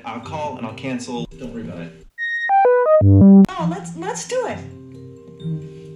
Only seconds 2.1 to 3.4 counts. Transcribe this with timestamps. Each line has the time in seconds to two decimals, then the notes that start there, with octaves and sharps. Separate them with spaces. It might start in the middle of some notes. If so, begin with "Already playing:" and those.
2.18 A#6
2.49 G5
2.65 B4
2.86 D#5
3.01 G2
3.21 G3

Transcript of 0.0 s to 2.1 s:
I'll call and I'll cancel. Don't worry about it.